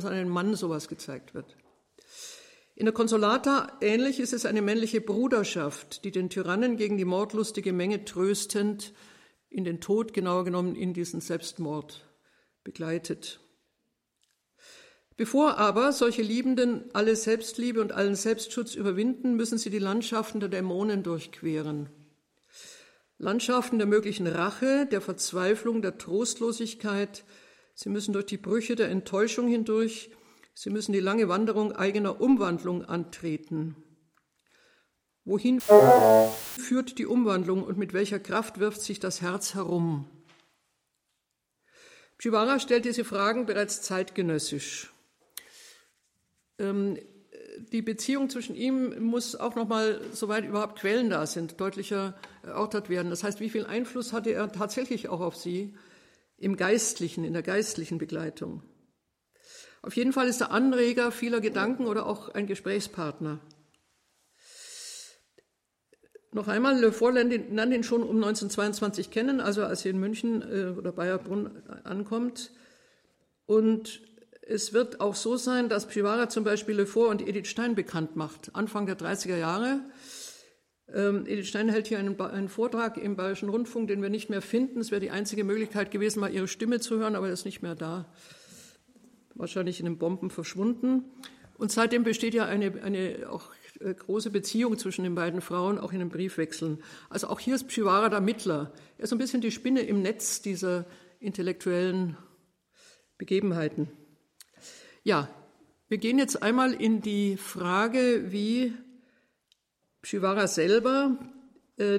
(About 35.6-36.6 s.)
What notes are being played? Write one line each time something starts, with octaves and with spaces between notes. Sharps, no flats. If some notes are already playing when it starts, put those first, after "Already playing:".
G#3
C3
B3
A2